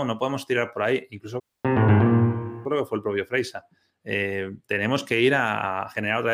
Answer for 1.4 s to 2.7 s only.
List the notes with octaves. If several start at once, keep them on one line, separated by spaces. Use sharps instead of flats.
C3
A2
G#2
A#2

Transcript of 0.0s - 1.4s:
no podemos tirar por ahí, incluso